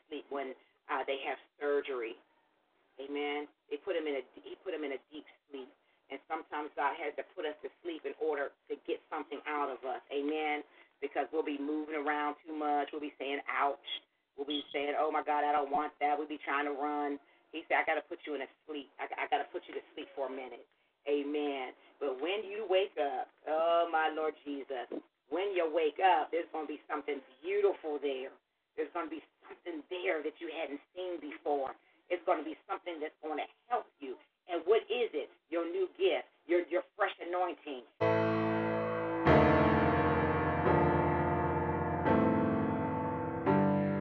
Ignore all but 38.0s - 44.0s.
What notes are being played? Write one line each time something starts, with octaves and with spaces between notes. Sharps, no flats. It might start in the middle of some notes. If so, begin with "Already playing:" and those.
Already playing: A1 A2 A3
F1 D#2 D3 A3 D#4
F1 D#2 D3 F3
A1 G2 D#3 A3 C4
G2 D3 G3